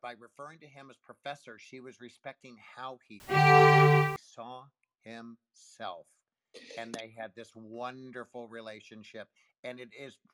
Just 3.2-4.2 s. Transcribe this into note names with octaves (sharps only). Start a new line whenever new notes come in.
D3 G4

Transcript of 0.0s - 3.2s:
by referring to him as professor, she was respecting how he